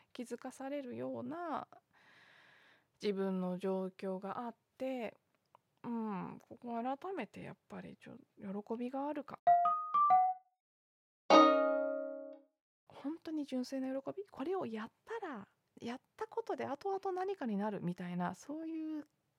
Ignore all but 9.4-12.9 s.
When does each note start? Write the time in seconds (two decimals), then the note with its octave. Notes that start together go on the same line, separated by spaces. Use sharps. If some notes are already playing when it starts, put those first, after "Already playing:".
9.47 F5
9.65 D#6
9.94 D6
10.10 F#5
11.30 C#4 D#4 G#4 A#4 D#5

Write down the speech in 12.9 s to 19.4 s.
本当に純粋な喜び？これをやったらやったことで後々何かになるみたいなそういう